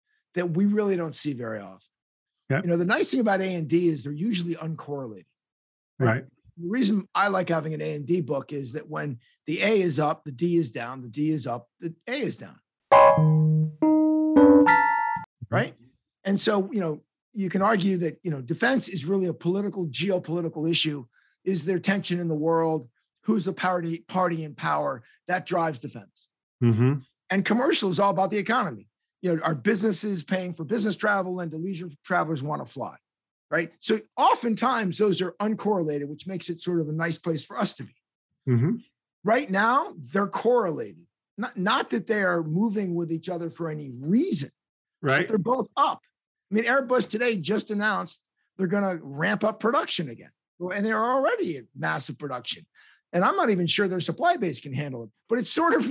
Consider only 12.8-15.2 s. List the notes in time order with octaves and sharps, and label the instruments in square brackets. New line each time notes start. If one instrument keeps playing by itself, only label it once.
[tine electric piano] C#5 D#5 G5 G#5 B5 C6
D#3
D#4
C#4 D4 B4
A5 A#5 F6 A6 B6